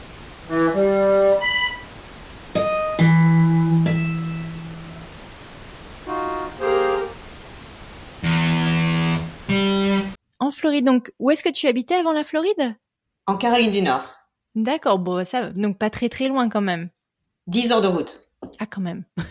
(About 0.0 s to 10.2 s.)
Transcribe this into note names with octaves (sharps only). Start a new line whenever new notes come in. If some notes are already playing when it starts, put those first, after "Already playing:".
E3
G3
B5
D#5
E3
E5
D#4 F4 F#4
A#3 G4 G#4 A#4 C5
E2
G3